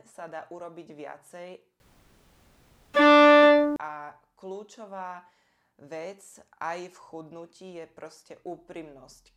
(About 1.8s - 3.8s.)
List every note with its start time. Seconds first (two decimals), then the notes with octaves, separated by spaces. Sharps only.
2.96 D4 D5